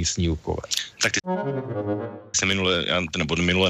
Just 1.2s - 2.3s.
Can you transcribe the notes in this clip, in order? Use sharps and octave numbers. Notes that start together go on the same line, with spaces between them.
F#3
G#3
C#3
C3
A#2
G#2
G#2
A#2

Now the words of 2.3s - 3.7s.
se minule, nebo minule